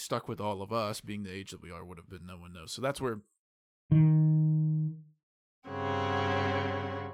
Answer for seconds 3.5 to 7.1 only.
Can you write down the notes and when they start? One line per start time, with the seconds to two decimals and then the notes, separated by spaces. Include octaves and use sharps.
3.92 D#3
5.69 G2 C#3 C4 F#4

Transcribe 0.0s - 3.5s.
stuck with all of us, being the age that we are, would have been no one knows. So that's where